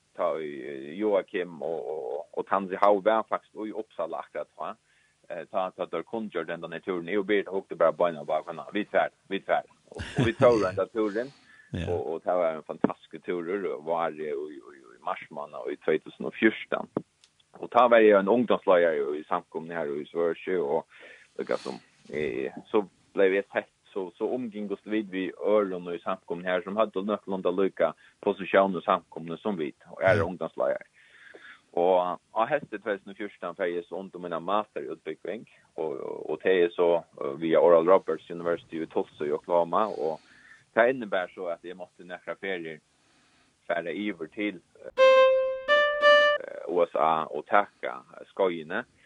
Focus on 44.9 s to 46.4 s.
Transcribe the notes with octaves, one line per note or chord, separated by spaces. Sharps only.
C5
D5
D5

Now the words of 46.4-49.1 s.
USA och tacka skojene.